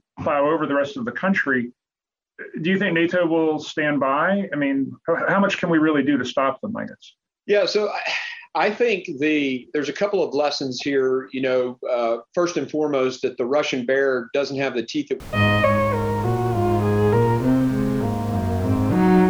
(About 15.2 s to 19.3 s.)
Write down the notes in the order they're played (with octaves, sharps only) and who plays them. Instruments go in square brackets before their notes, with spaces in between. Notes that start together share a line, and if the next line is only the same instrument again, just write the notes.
[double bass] G#2 [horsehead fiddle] D#5
[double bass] G#2 [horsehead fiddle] C#5
[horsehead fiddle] A#4
[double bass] A#2 [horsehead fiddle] F#4
[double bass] G#2 [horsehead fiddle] F4
[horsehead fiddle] G#4
[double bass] A#2 [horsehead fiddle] A#4
[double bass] C3 [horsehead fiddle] C4
[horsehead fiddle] G#3
[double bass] G#2 [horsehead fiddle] A#3
[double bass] F#2
[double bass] G#2 [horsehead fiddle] C4
[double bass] F#3 [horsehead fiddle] D#4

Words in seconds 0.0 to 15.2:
plow over the rest of the country, do you think NATO will stand by? I mean, how, how much can we really do to stop them? I guess. Yeah. So. I, I think the there's a couple of lessons here. You know, uh, first and foremost, that the Russian bear doesn't have the teeth that